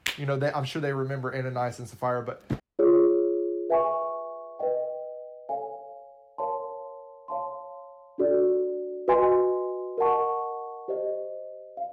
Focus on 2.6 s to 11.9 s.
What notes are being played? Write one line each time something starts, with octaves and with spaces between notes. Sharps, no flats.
F4 G#4 C#5
B4 E5 G#5 C#6
B4 D#5 G5
A4 C#5 F5 G#5
A#4 C#5 F5 A5 C6
C#5 F5 A5 C6
D4 F#4 A4 D5
F#4 B4 D#5 G#5 C6
A#4 D#5 F#5 A5 C#6
G4 C5 D#5
F5